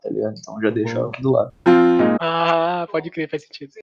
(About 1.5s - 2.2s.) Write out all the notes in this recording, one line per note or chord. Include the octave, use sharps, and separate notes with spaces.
F3 C4 F4
A#2 G#3 D#4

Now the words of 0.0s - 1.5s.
tá ligado? Então já deixa ela aqui do lado.